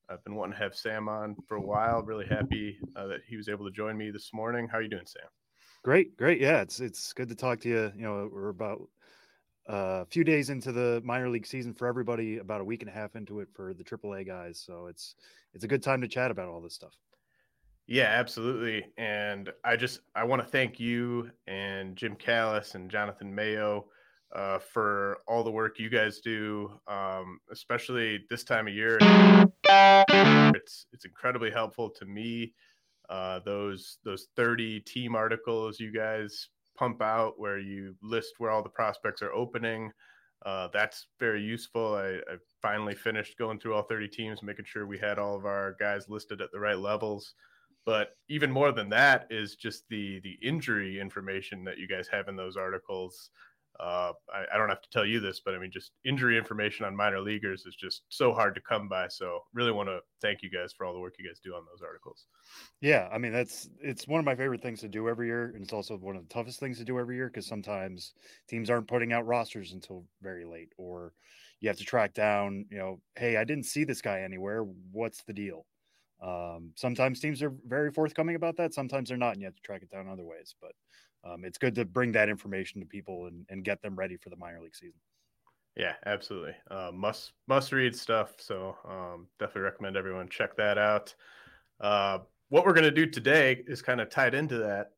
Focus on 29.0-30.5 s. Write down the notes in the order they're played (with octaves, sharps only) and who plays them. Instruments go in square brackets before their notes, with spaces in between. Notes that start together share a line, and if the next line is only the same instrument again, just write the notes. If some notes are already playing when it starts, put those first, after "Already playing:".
[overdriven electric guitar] F#3 G#3
D5 G5
D4 G4
D2 D3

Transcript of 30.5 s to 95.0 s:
It's it's incredibly helpful to me. Uh, those those thirty team articles you guys pump out where you list where all the prospects are opening. Uh, that's very useful. I, I, finally finished going through all 30 teams, making sure we had all of our guys listed at the right levels. But even more than that is just the the injury information that you guys have in those articles. Uh, I, I, don't have to tell you this, but I mean, just injury information on minor leaguers is just so hard to come by. So, really want to thank you guys for all the work you guys do on those articles. Yeah, I mean, that's it's one of my favorite things to do every year, and it's also one of the toughest things to do every year because sometimes teams aren't putting out rosters until very late, or you have to track down, you know, hey, I didn't see this guy anywhere. What's the deal? Um, sometimes teams are very forthcoming about that. Sometimes they're not, and you have to track it down other ways. But um, it's good to bring that information to people and, and, get them ready for the minor league season. Yeah, absolutely. Uh, must must read stuff. So um, definitely recommend everyone check that out. Uh, what we're going to do today is kind of tied into that.